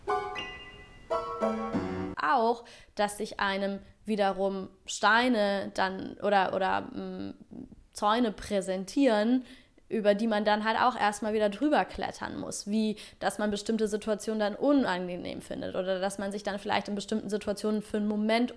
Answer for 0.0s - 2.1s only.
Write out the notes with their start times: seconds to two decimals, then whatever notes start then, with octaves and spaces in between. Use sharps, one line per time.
0.07 G4 G#4 F#5 C6 D6
0.35 B6 D#7 F7
1.10 A#4 E5 B5 C#6 E6
1.41 A3 A#4 C#5 E5 G5
1.73 G1 F#2